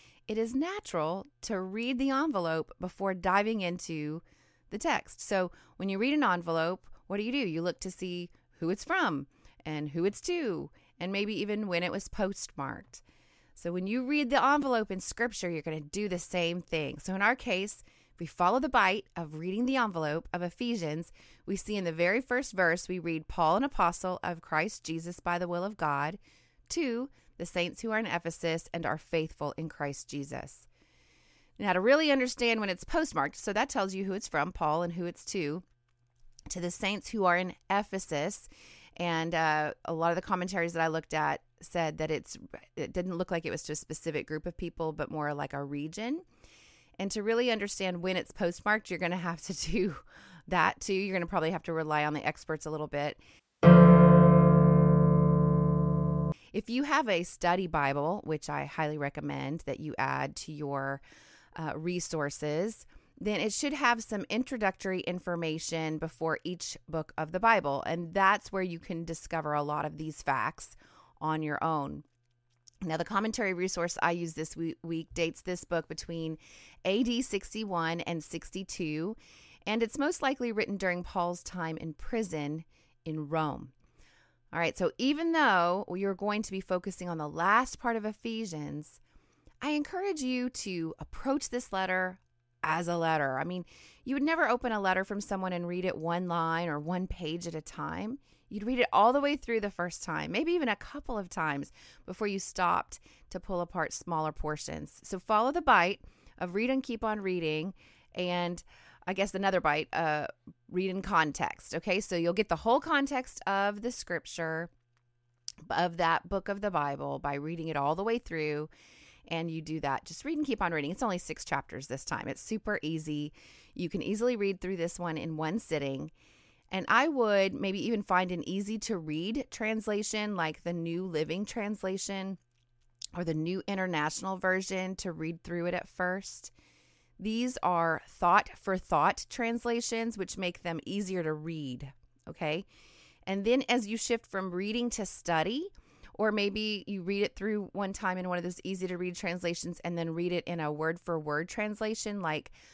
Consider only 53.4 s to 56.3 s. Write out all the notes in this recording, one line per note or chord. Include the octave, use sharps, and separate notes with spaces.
D2 F3 C5